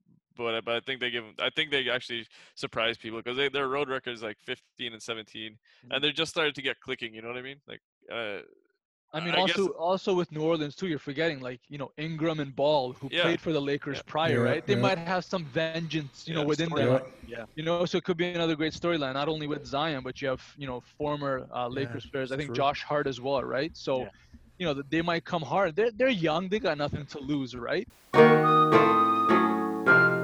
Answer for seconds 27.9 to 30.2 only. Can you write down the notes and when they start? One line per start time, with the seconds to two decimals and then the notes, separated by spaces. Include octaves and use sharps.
28.13 D#3 A#3 D#4 F#4 C#6
28.43 D#6
28.71 A2 A3 C4 F4 D#6
29.29 A2 F#3 A3 C#4
29.86 C3 F3 C4 D#4 F6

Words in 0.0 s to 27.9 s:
but but I think they give them, I think they actually surprise people because they their road record is like 15 and 17, mm-hmm. and they're just started to get clicking. You know what I mean? Like, uh, I mean, I also guess, also with New Orleans too, you're forgetting like you know Ingram and Ball who yeah. played for the Lakers yeah. prior, yeah, right? They might have some vengeance, you know, within them. Yeah. You know, so it could be another great storyline, not only with Zion, but you have you know former uh, Lakers players. I think true. Josh Hart as well, right? So, you know, they might come hard. They're they're young. They got nothing to lose, right?